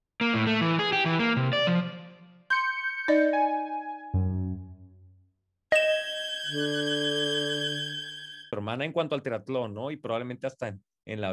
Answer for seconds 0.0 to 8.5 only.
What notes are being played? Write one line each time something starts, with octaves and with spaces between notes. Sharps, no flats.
A#3
A2
A3
E3
G#4
G4
E3
A#3
C3
D5
F3
C6 G6 C#7
D#4 D5 D#5
G#5
F#2
D#5 G6 G#6 E7
D3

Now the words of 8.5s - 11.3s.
hermana en cuanto al triatlón, ¿no? Y probablemente hasta en, en la